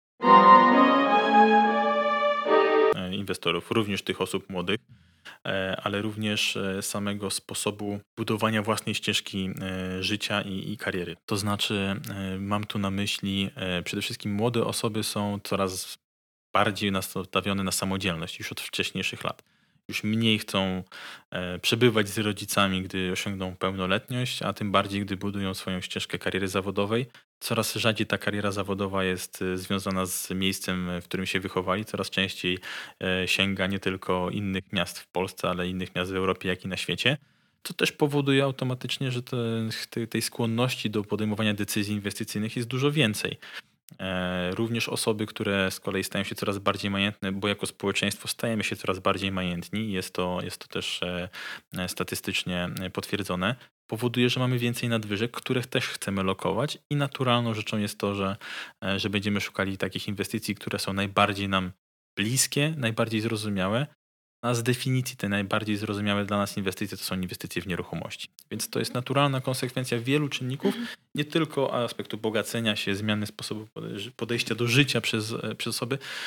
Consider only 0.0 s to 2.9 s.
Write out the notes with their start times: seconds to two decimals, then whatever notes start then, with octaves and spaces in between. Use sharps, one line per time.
0.24 F3 G3 B3 A#5 C6
0.72 C#4 D#5
1.11 A3 G#5
1.68 D5
2.47 D#4 G4 A4